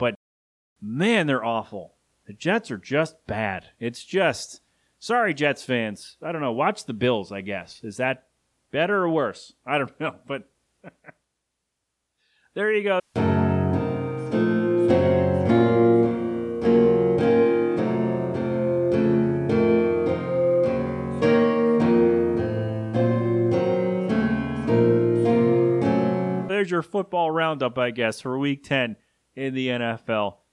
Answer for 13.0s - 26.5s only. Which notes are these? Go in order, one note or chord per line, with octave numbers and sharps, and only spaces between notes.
F#2 C#3 A3 D#4 A4
C3 D#3 A3 D#4
A#2 F3 A3 C4 D#4
F#2 C#3 F#3 C4 F#4
A#2 F#3 A#3 C#4 F4
F2 D#3 A#3
D#2 C#3 F#3 A#3 F4
D#3 A#3 C#4 F4
F2 C3 F#3 A3 D#4
F2 C3 F3 A3 C4
F2 C#3 A3
F2 D#3 A3
C3 F3 C4 D#4
D#2 C#3 F#3
D#3 A#3 D#4 A#4 C#5
F2 D#3 A#3 D#4
A2 A3 C4
A#2 F#3 C4 F4 C5
D#3 F#3 C4
D#2 C#3 A3 C#4
A#2 F3 A3 D#4 A#4
C3 F3 A#3 F4
C3 F#3 A3 C#4